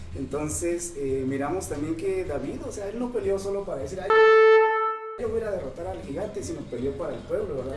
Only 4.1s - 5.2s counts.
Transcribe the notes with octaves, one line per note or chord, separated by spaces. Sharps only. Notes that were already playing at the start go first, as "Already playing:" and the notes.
Already playing: A4